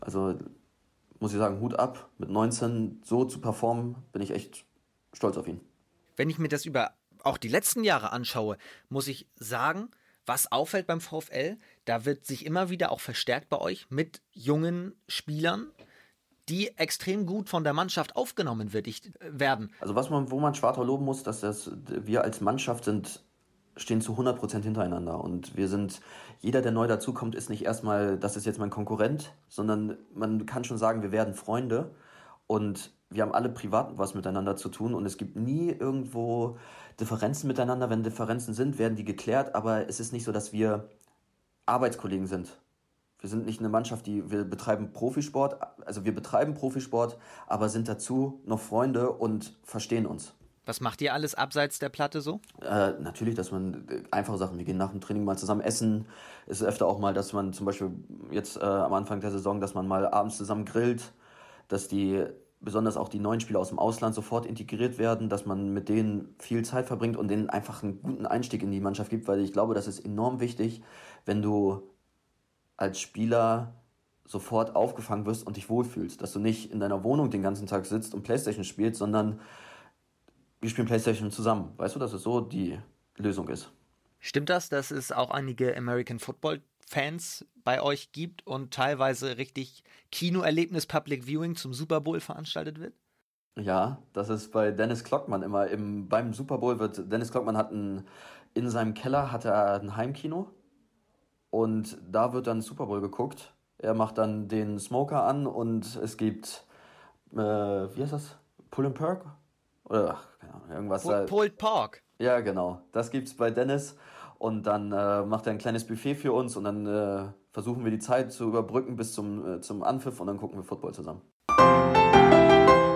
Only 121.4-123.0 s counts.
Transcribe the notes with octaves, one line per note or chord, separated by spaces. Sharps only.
D6
E2 C3 F3 C5 C6
A4 A5
D2 C3 F3 G4 G5
E4 E5
G4 G5
E3 C5 C6